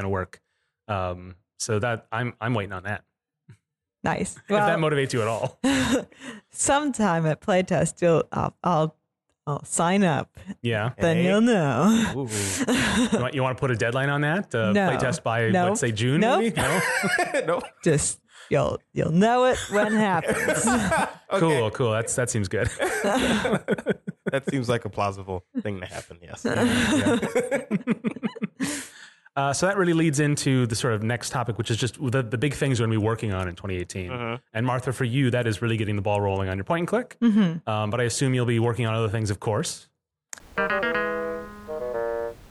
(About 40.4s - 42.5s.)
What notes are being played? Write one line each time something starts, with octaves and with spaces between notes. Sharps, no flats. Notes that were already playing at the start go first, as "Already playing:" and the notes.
D#3 G3
G3 G#3
E3 A#3
G#3
D#3
B2
A#2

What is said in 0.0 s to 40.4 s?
to work. Um, so that I'm I'm waiting on that. Nice. if that motivates you at all. sometime at playtest, you'll I'll, I'll I'll sign up. Yeah. Then Hey. you'll know. Ooh. You want, you want to put a deadline on that? Uh, No. Play test by Nope. let's say June. Nope. Maybe? No. no. Just you'll you'll know it when it happens. Cool. Cool. That's that seems good. That seems like a plausible thing to happen. Yes. Uh, so that really leads into the sort of next topic, which is just the, the big things we're going to be working on in 2018. And Martha, for you, that is really getting the ball rolling on your point and click. Um, but I assume you'll be working on other things, of course.